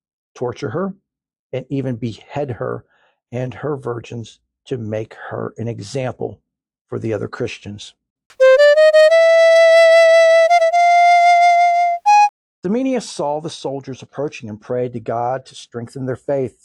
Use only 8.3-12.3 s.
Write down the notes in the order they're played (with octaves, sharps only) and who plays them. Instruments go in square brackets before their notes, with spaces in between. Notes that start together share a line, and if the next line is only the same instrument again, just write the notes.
[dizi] C5
D5
D#5
D#5
E5
F5
E5
F5
G#5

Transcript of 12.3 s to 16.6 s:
Domenia saw the soldiers approaching and prayed to God to strengthen their faith.